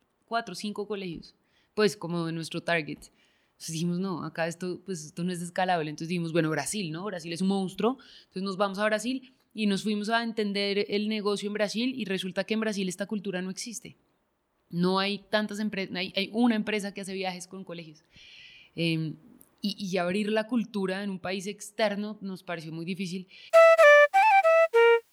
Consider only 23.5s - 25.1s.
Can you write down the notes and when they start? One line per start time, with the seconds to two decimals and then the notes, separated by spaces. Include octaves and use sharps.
23.54 E5
23.78 E5
23.83 D5
24.14 G5
24.23 A5
24.31 G5
24.44 E5
24.74 A#4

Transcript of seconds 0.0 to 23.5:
cuatro o cinco colegios. Pues como nuestro target. Entonces dijimos, no, acá esto, pues esto no es escalable. Entonces dijimos, bueno, Brasil, ¿no? Brasil es un monstruo. Entonces nos vamos a Brasil y nos fuimos a entender el negocio en Brasil y resulta que en Brasil esta cultura no existe. No hay tantas empresas, hay, una empresa que hace viajes con colegios. Em, y, abrir la cultura en un país externo nos pareció muy difícil.